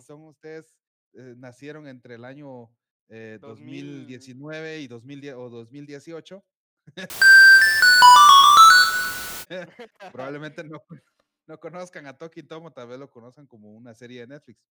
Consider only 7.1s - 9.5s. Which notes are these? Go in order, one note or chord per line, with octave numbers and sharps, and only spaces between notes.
G6
A6
F#6
B5
D6
C#6
D6
E6
F#6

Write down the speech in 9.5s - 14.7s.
probablemente no, no conozcan a Talking Tom o tal vez lo conozcan como una serie de Netflix,